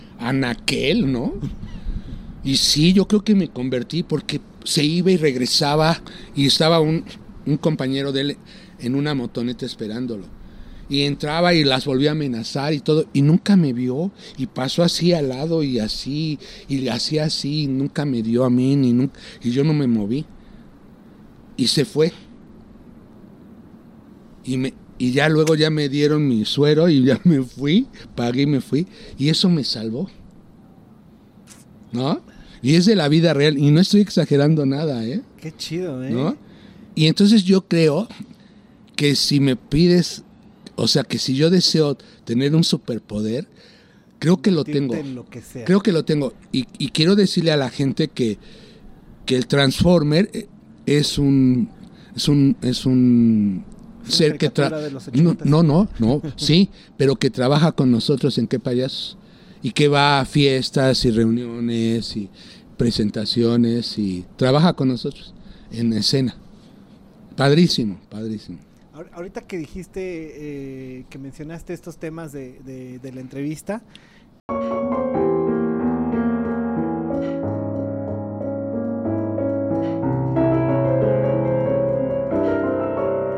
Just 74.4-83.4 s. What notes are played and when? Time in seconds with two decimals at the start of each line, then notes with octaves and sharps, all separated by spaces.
74.49 A#3 C#5 C#6
74.71 C#5 C#6
74.82 E2
74.92 C5 C6
75.14 E3 G4 G5
75.47 A#3
75.80 E2
76.12 A#3
76.45 A#3
76.77 E3
77.10 C#4
77.43 G#2
77.75 C#4
78.07 G#2
78.41 C#4
78.73 A#3
79.05 G#2 E4 E5
79.38 C#4
79.70 E3
80.03 C2
80.36 C2 E4 E5
80.52 E4 E5
80.68 C2 C#5
80.85 C5
81.01 G#3 C5
81.23 C#5
81.33 E3
81.45 C5
81.65 C2 C#5
81.87 C5
81.98 C3
82.10 C#5
82.31 G2 E4 E5
82.47 A#4 A#5
82.63 C4 C5 C6
82.80 E5 E6
82.96 G3 C#5 C#6